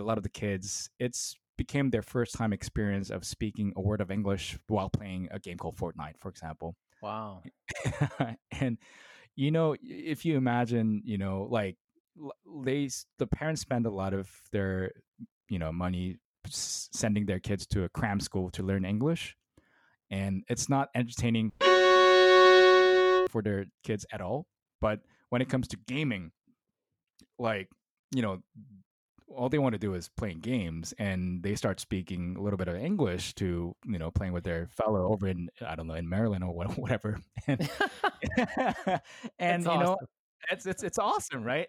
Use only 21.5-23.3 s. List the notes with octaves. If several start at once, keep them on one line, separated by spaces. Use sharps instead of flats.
F#4 C#5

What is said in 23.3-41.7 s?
for their kids at all. But when it comes to gaming, like you know all they want to do is playing games and they start speaking a little bit of english to you know playing with their fellow over in i don't know in maryland or whatever and, and you know it's it's it's awesome right